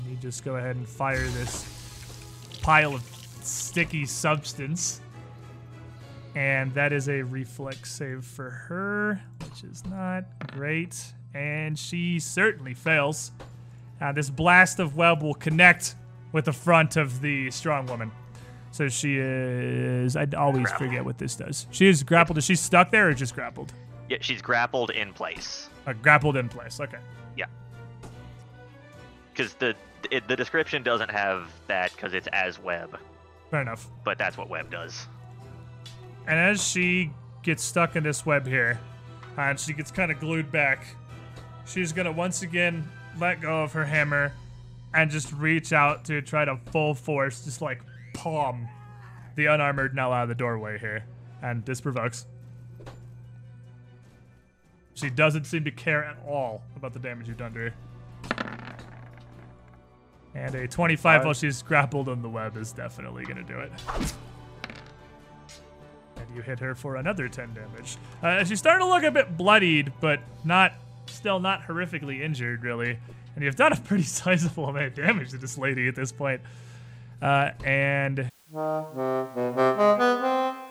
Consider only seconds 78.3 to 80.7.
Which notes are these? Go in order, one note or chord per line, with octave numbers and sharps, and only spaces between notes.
D#3
C3
B2
C3
G#3
B3
C4